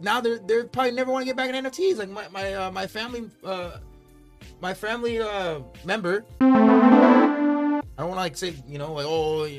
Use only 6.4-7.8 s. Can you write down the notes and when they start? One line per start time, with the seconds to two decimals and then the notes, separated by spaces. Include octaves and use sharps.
6.41 C4
6.55 A3
6.68 B3
6.83 C4
6.92 D4
7.02 E4
7.13 D4